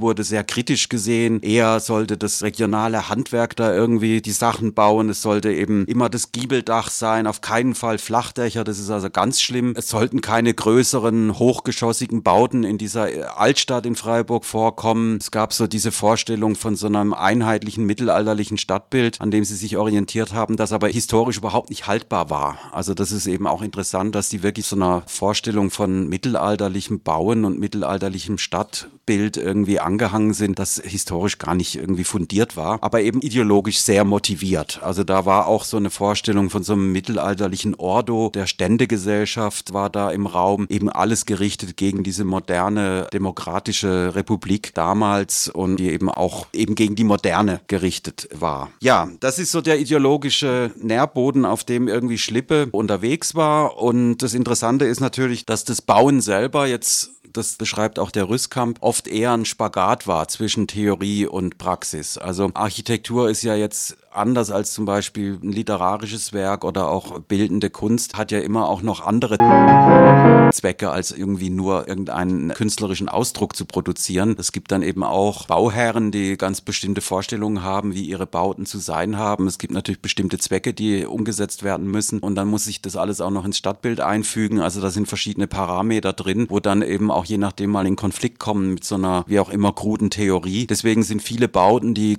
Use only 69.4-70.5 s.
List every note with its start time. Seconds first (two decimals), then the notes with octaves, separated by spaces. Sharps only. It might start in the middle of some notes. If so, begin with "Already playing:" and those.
Already playing: A#2 G#5
69.49 G3 C#4
69.68 C#3 G#5
69.86 E3 G3 C4
70.05 C#3
70.24 E3 A#3